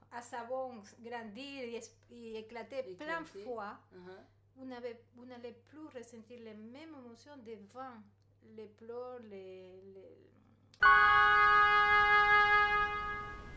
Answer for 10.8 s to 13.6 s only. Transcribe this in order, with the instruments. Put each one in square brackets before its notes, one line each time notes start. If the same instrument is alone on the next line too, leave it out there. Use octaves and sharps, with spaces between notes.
[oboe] G#4 [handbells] C#6 F#6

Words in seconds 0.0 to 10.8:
savon grandir et, éclater, plein de fois, uh-huh. vous n'allez plus ressentir les mêmes émotions devant les pleurs, les, les